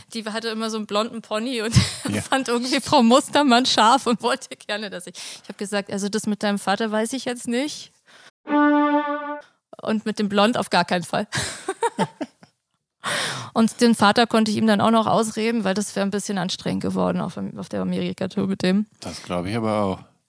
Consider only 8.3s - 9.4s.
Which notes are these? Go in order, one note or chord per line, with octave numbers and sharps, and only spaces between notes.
D4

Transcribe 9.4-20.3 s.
Und mit dem Blond auf gar keinen Fall. und den Vater konnte ich ihm dann auch noch ausreden, weil das wäre ein bisschen anstrengend geworden auf, auf der Amerika-Tour mit dem. Das glaube ich aber auch.